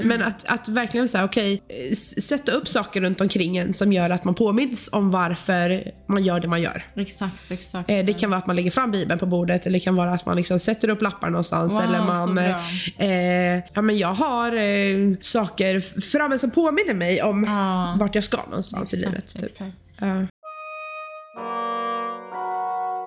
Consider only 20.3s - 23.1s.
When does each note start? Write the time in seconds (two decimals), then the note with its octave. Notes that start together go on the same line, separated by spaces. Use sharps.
20.44 D#5
21.36 F#3 A#3 B4 D5
22.32 F#4 A#4 B5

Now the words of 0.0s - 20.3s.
Men att, att verkligen säga okej, eh, s- sätta upp saker runt omkring en som gör att man påminns om varför man gör det man gör. Exakt, exakt. Eh, Det kan vara att man lägger fram bibeln på bordet eller det kan vara att man liksom sätter upp lappar någonstans. Wow, eller man, bra. eh, ja, men jag har eh, saker framme som påminner mig om Ja. vart jag ska någonstans i Exakt, livet. Typ. exakt. Ja.